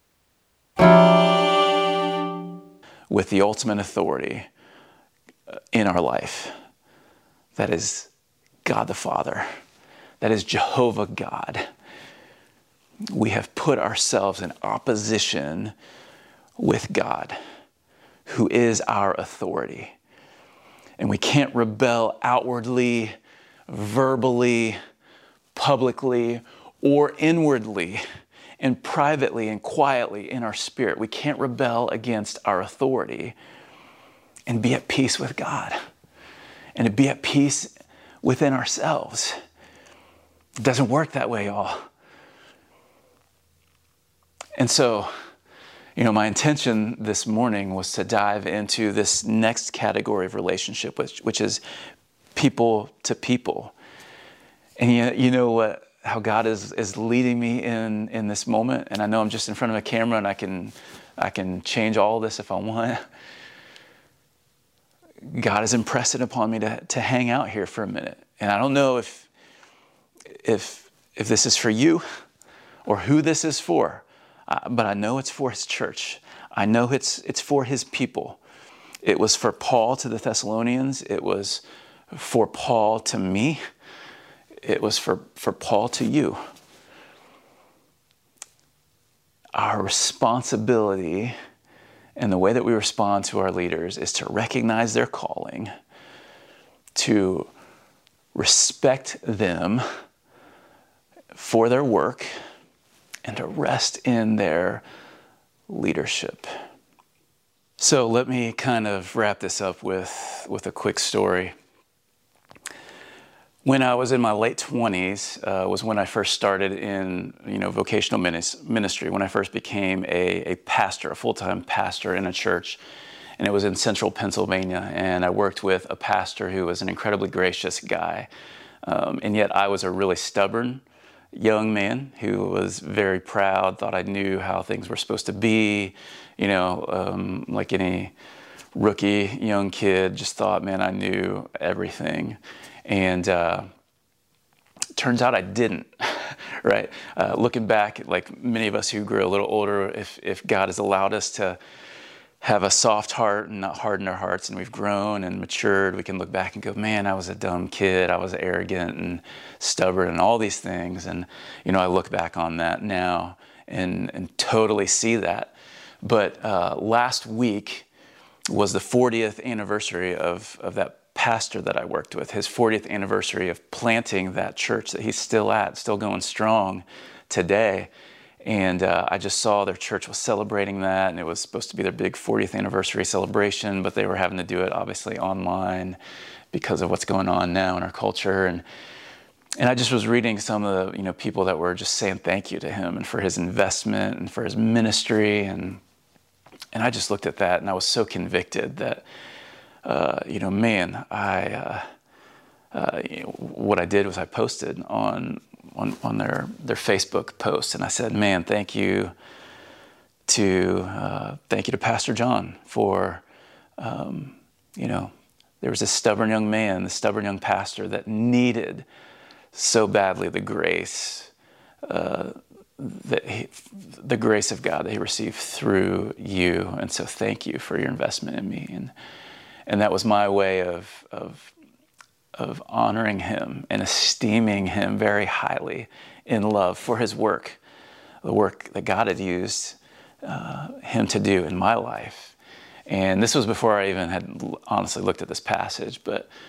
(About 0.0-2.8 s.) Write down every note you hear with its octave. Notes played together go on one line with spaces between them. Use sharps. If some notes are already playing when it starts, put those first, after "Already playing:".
F3 F#3 D4 E4 F4 G4